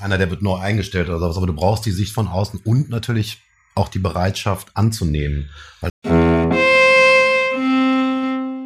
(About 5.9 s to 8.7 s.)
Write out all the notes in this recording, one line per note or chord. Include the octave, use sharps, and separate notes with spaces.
E2
C5
C4